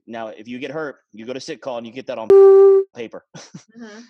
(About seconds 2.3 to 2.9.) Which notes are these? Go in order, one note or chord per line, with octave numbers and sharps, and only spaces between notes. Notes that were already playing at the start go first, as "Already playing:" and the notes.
Already playing: G4